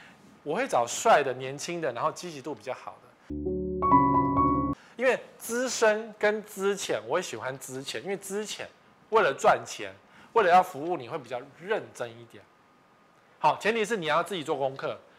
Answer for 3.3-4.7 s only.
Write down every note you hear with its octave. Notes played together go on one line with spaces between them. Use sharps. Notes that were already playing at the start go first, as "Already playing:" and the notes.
Already playing: D2
F#3
C#6
C#3 B5
B5
D2 C#6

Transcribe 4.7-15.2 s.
因为资深跟资浅，我也喜欢资浅，因为资浅为了赚钱，为了要服务你会比较认真一点。好，前提是你要自己做功课。